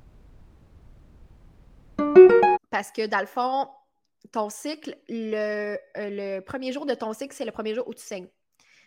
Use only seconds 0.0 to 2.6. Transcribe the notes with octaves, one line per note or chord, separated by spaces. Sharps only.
D4
F#4
A#4
G#5